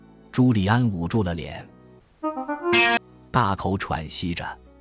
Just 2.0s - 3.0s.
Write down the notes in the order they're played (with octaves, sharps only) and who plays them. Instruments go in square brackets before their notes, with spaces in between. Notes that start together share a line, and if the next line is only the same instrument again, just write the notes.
[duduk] D#4
C4
D4
F4
[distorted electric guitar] A#3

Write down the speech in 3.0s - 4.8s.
大口喘息着。